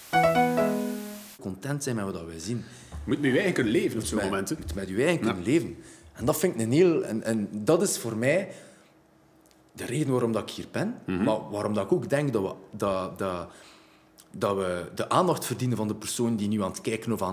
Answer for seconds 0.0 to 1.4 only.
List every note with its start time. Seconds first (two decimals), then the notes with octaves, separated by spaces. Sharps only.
0.13 E3 F#5
0.23 E5
0.35 B3 F#5
0.57 G#3 E5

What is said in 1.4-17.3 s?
content zijn met wat wij zien. Je moet met je eigen kunnen leven op zo'n momenten. moet met je eigen kunnen leven. En dat vind ik een heel... En, en dat is voor mij de reden waarom dat ik hier ben, maar waarom dat ik ook denk dat we, dat, dat, dat we de aandacht verdienen van de persoon die nu aan het kijken of aan